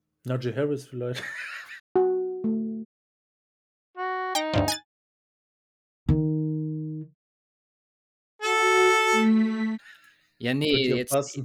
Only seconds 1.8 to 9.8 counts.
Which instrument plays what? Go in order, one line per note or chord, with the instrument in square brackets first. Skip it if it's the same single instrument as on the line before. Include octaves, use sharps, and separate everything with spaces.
[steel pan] F#4
A3
[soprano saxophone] F#4
[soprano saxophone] D#4 [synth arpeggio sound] G5 A#6
[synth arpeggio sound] D2 G2 F3
G#5 F#6 A6
[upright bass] D#3 D#4
[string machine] F#4 [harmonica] A4
[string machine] A3 B6